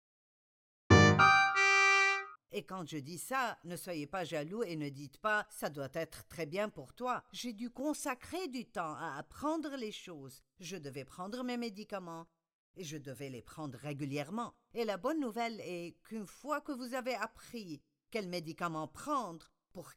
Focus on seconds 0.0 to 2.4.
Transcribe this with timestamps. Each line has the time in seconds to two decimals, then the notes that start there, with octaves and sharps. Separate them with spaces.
0.90 G#2 D#3 F#3 D5
1.19 G5 D6 D#6 F6
1.56 G4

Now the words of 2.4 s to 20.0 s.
Et quand je dis ça, ne soyez pas jaloux et ne dites pas ça doit être très bien pour toi. J'ai dû consacrer du temps à apprendre les choses. Je devais prendre mes médicaments et je devais les prendre régulièrement. Et la bonne nouvelle est qu'une fois que vous avez appris quel médicament prendre, pour